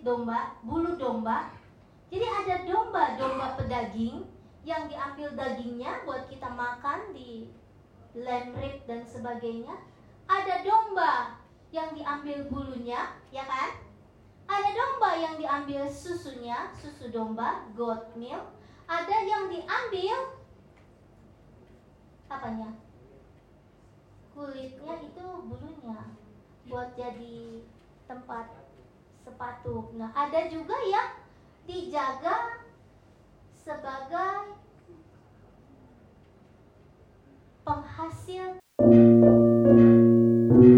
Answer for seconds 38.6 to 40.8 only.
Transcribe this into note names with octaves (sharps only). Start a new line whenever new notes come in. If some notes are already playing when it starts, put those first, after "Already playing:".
A#2 D5
D5
A#2 C#5
B2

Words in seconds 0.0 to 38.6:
domba bulu domba. Jadi ada domba domba pedaging yang diambil dagingnya buat kita makan di lamb rib dan sebagainya. Ada domba yang diambil bulunya, ya kan? Ada domba yang diambil susunya, susu domba, goat milk. Ada yang diambil apanya? Kulitnya itu bulunya buat jadi tempat sepatu. Nah, ada juga yang dijaga sebagai penghasil